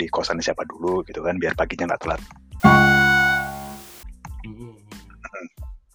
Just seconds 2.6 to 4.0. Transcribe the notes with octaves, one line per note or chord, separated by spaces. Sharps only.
C#2 F#5 C#6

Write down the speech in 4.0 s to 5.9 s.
Mm-mm.